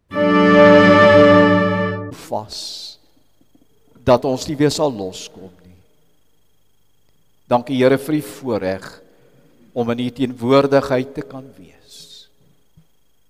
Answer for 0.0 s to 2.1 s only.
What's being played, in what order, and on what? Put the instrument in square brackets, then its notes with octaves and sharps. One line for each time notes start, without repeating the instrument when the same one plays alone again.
[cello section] G#2 F#3 D4 A4 D5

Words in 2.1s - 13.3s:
vas dat ons nie weer sal loskom nie. Dankie Here vir die voorreg om in U teenwoordigheid te kan wees.